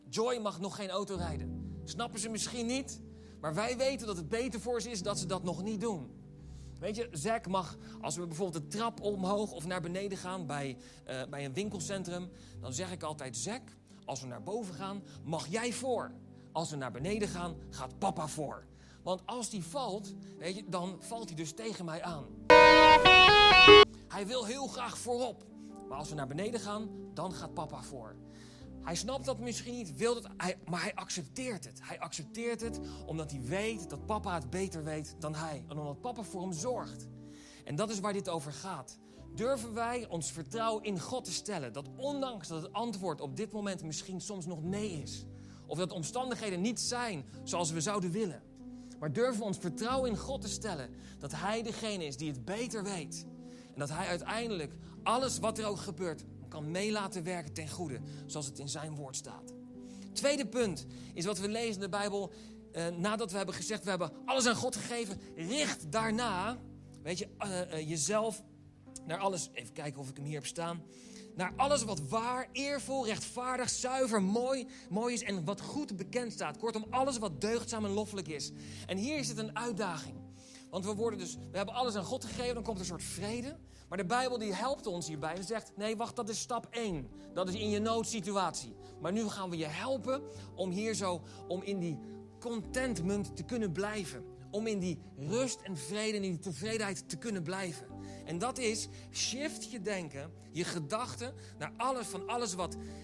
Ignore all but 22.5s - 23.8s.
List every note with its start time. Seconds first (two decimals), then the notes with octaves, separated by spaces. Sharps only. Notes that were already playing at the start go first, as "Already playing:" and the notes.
Already playing: D#4 B4 D5
23.06 F#4
23.29 G#4
23.52 F#4
23.68 G#4